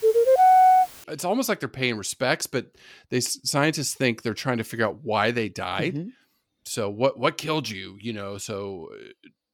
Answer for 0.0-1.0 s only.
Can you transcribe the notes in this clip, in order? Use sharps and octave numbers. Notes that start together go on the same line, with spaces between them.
A4
A#4
C5
F#5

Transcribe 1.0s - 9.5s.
It's almost like they're paying respects, but they scientists think they're trying to figure out why they died Mhm. so what what killed you you know so uh,